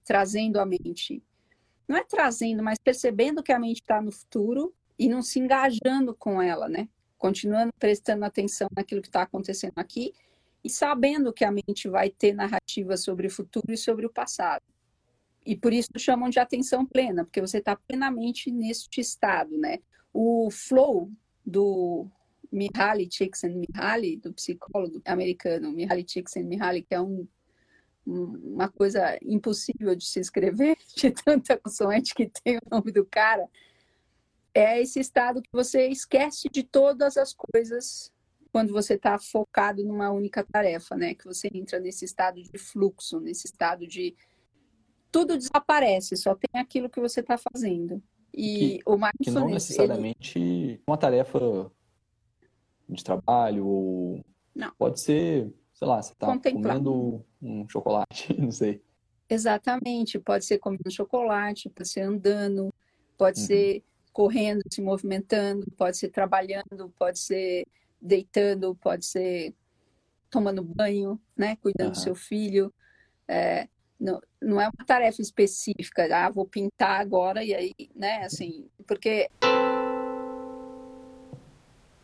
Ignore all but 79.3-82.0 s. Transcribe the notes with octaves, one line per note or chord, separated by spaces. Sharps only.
C4 A4 B4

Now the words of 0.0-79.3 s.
trazendo a mente. Não é trazendo, mas percebendo que a mente está no futuro e não se engajando com ela, né? Continuando prestando atenção naquilo que está acontecendo aqui e sabendo que a mente vai ter narrativa sobre o futuro e sobre o passado. E por isso chamam de atenção plena, porque você está plenamente neste estado, né? O flow do Mihaly Csikszentmihalyi, do psicólogo americano Mihaly Csikszentmihalyi, que é um, uma coisa impossível de se escrever, de tanta consoante que tem o nome do cara, é esse estado que você esquece de todas as coisas quando você está focado numa única tarefa, né? Que você entra nesse estado de fluxo, nesse estado de tudo desaparece, só tem aquilo que você está fazendo. E que, o mindfulness, que não necessariamente ele... uma tarefa de trabalho, ou não. pode ser, sei lá, você está comendo um chocolate, não sei. Exatamente, pode ser comendo chocolate, pode ser andando, pode uhum. ser correndo, se movimentando, pode ser trabalhando, pode ser deitando, pode ser tomando banho, né, cuidando uhum. do seu filho. É, não, não é uma tarefa específica, ah, vou pintar agora e aí, né, assim, porque